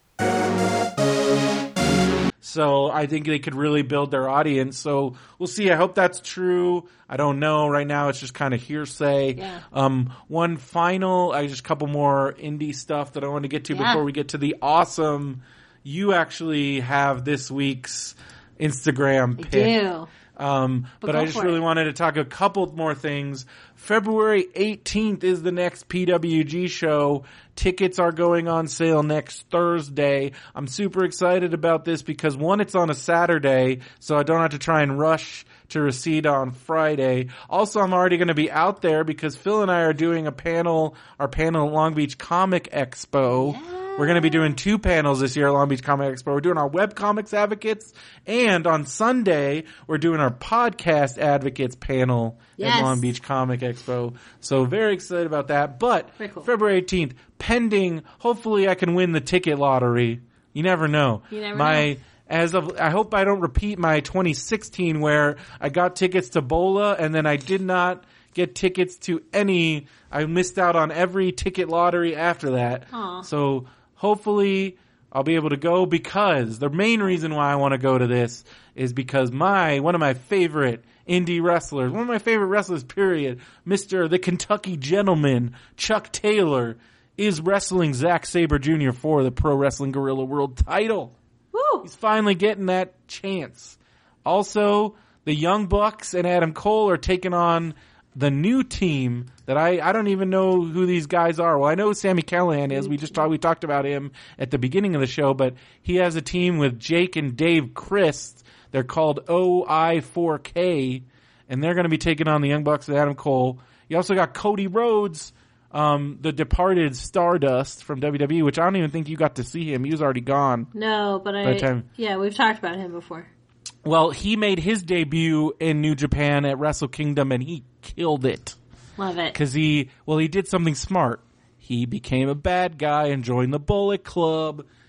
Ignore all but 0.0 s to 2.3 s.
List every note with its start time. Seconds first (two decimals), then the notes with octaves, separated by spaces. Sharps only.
0.19 G#2 F#3 A#3 F#5
0.58 F5
0.97 C#3 G#3 C#4 D#5
1.76 D#2 C#3 F#3 F5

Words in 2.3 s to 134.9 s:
So I think they could really build their audience. So we'll see. I hope that's true. I don't know. Right now it's just kind of hearsay. Yeah. Um, one final, I just a couple more indie stuff that I want to get to Yeah. before we get to the awesome. You actually have this week's Instagram I pick. Um, but, go I just really it. wanted to talk a couple more things. February 18th is the next PWG show. Tickets are going on sale next Thursday. I'm super excited about this because one, it's on a Saturday, so I don't have to try and rush to Reseda on Friday. Also, I'm already going to be out there because Phil and I are doing a panel, our panel at Long Beach Comic Expo. We're going to be doing two panels this year at Long Beach Comic Expo. We're doing our web comics advocates and on Sunday we're doing our podcast advocates panel Yes. at Long Beach Comic Expo. So very excited about that. But cool. February 18th, pending, hopefully I can win the ticket lottery. You never know. You never My, know. as of, I hope I don't repeat my 2016 where I got tickets to Bola and then I did not get tickets to any, I missed out on every ticket lottery after that. Aw. So hopefully I'll be able to go because the main reason why I want to go to this is because my, one of my favorite indie wrestlers, one of my favorite wrestlers period, Mr. the Kentucky Gentleman, Chuck Taylor, is wrestling Zack Sabre Jr. for the Pro Wrestling Guerrilla World title. Woo! He's finally getting that chance. Also, the Young Bucks and Adam Cole are taking on the new team that I, I don't even know who these guys are. Well, I know who Sami Callihan is. We just talked, we talked about him at the beginning of the show, but he has a team with Jake and Dave Crist. They're called OI4K and they're going to be taking on the Young Bucks and Adam Cole. You also got Cody Rhodes, um, the departed Stardust from WWE, which I don't even think you got to see him. He was already gone. No, but I time- yeah, we've talked about him before. Well, he made his debut in New Japan at Wrestle Kingdom and he killed it. Love it. Cause he, well, he did something smart. He became a bad guy and joined the Bullet Club